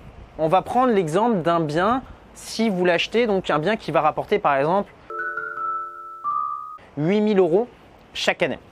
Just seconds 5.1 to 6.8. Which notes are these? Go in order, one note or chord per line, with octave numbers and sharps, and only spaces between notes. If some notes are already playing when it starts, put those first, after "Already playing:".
Already playing: F4 A4 D5 E6
F#6
F6
E6
D6
D#6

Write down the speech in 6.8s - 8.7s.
8000 euros chaque année.